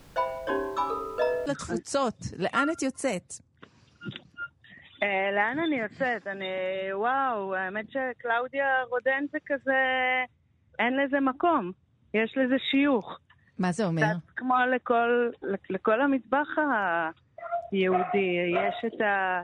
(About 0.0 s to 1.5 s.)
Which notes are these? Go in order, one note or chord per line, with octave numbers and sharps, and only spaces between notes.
C5 E5 G5 B5
C#4 D#4 F#4 G4 C#5
G#5 B5 D6 E6
A4
B4 D#5 E5 A#5